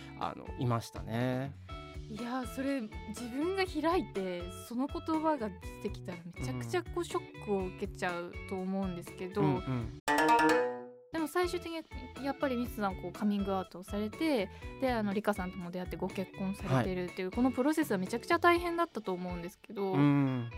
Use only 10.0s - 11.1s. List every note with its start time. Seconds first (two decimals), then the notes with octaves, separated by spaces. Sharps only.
10.08 D3
10.18 D#3
10.28 A#3
10.39 D#3
10.49 B2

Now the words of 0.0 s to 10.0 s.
あのいましたね。いやそれ自分が開いてその言葉が出てきたらめちゃくちゃこうショックを受けちゃうと思うんですけど、うんうん。